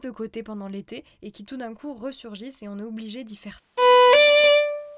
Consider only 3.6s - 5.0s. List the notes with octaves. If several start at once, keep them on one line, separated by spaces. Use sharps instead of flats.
B4
D5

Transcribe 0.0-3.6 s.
de côté pendant l'été et qui tout d'un coup ressurgissent et on est obligé d'y faire